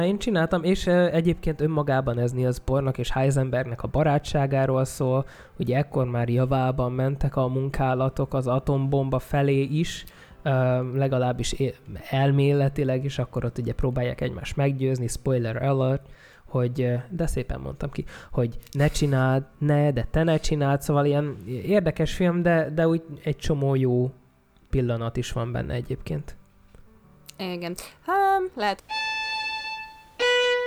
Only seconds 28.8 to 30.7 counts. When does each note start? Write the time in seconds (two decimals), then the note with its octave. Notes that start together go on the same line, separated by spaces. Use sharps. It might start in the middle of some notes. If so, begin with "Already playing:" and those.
28.91 A5
30.19 B4